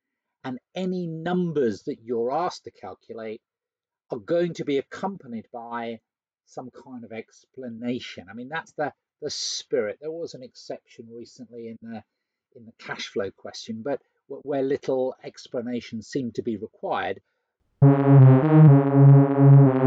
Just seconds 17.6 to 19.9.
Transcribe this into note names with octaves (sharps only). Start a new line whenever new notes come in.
C#3
C3
D#3
C#3
C3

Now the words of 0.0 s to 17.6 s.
And any numbers that you're asked to calculate are going to be accompanied by some kind of explanation. I mean, that's the, the spirit. There was an exception recently in the in the cash flow question, but where little explanation seemed to be required.